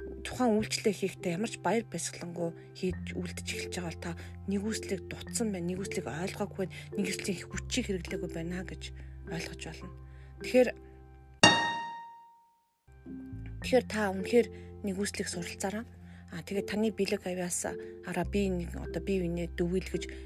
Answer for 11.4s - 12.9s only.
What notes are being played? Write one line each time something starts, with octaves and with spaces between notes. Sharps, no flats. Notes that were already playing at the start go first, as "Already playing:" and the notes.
A#5